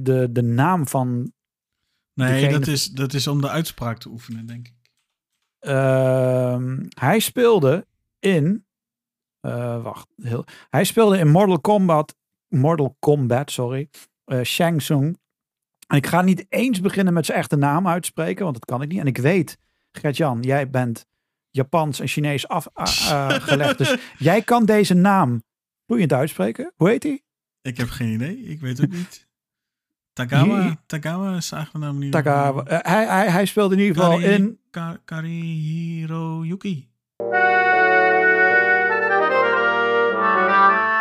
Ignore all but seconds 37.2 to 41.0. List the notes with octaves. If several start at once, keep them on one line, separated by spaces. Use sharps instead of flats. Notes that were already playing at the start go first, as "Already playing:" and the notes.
Already playing: A#2 G3
F#4 F#5
A2 F#3
F#4 F#5
A#2 G3
A4 A5
A4 A5
G4 G5
D#4 D#5
A#2 G3 C4 C5
A#3 A#4
C5
A#3 A#4
A2 G3
A3 A4
F#3 F#4
G3 G4
A3 A4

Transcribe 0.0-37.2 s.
de, de naam van... Nee, Degene- dat, is, dat is om de uitspraak te oefenen, denk ik. ehm, hij speelde in... eh, wacht, heel, hij speelde in Mortal Kombat Mortal Kombat, sorry. Eh Shang Tsung. En ik ga niet eens beginnen met zijn echte naam uitspreken, want dat kan ik niet. En ik weet, Gert-Jan, jij bent Japans en Chinees afgelegd. dus jij kan deze naam vloeiend uitspreken. Hoe heet hij? Ik heb geen idee. Ik weet ook niet. Tagawa, Tagawa is eigenlijk naam niet. Taka, eh, hij, hij, hij speelde in ieder geval Kari- in... Ka Karihiro Yuki.